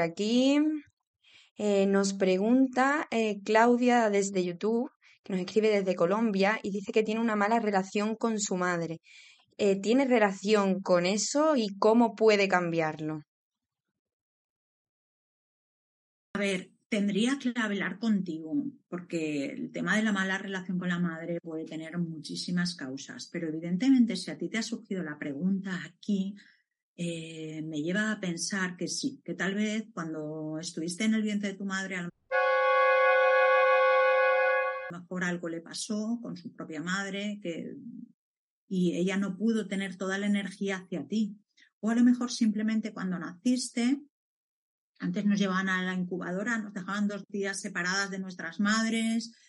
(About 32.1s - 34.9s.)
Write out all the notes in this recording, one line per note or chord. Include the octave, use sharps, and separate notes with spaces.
C5 C#5 F#5 G#5 C#6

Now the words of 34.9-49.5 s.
mejor algo le pasó con su propia madre que, y ella no pudo tener toda la energía hacia ti. O a lo mejor simplemente cuando naciste, antes nos llevaban a la incubadora, nos dejaban dos días separadas de nuestras madres.